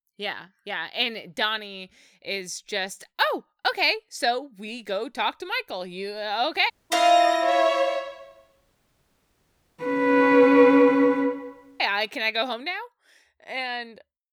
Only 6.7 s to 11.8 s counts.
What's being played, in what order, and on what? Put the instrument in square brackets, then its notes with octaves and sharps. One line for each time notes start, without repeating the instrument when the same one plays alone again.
[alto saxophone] E4 [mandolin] F4 F5 [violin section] D#5 A#6
[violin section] C#5 E5
[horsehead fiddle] C#4 B4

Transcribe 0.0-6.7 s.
Yeah, yeah. And Donnie is just, oh, okay. So we go talk to Michael. You okay?